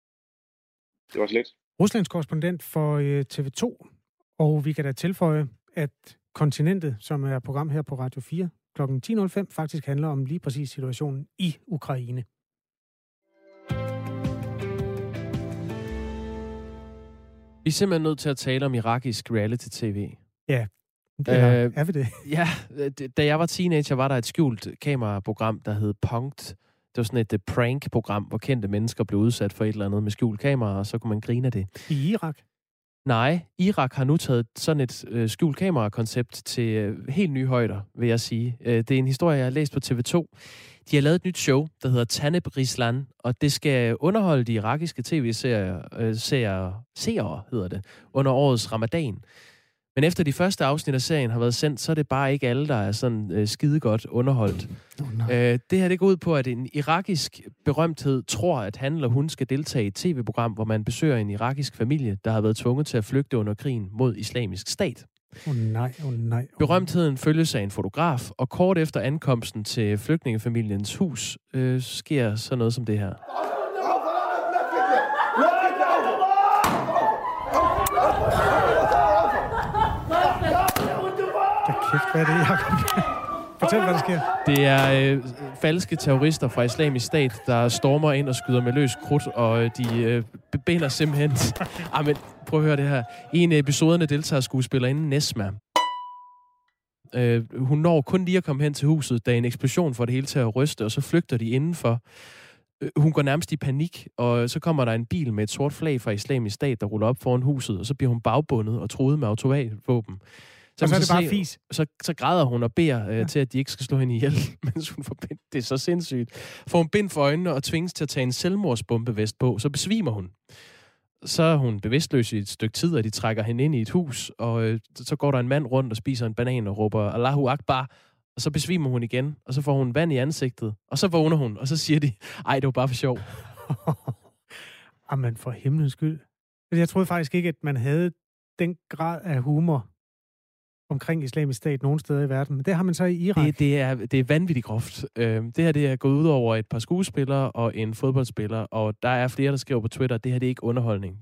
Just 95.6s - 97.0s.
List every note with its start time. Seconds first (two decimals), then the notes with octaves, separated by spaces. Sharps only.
95.76 B5